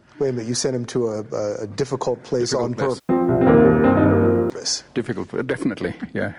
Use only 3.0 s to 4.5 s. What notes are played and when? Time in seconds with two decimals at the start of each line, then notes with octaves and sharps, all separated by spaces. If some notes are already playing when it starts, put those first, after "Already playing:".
3.09 F3 C4
3.28 C2
3.41 C4
3.46 D#2 A#3
3.65 D#2
3.84 G2 C4
3.97 D#4
4.02 G2
4.09 A#3
4.22 F3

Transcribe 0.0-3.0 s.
Wait a minute, you sent him to a, a, a difficult place Difficult on place.